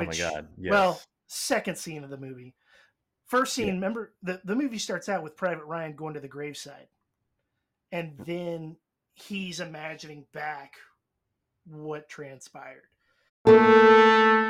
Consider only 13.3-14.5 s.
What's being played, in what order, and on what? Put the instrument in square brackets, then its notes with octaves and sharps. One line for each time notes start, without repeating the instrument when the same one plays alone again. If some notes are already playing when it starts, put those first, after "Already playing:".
[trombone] A3 [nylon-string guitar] A#3 A4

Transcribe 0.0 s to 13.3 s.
which, my god! Yes. Well, second scene of the movie. First scene. Yeah. Remember the the movie starts out with Private Ryan going to the graveside, and then he's imagining back what transpired.